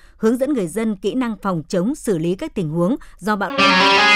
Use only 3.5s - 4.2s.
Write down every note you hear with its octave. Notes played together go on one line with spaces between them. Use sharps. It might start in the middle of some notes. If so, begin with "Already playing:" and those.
Already playing: C#4
G3
F#3
G3
G#3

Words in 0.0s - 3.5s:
hướng dẫn người dân kỹ năng phòng chống xử lý các tình huống do bão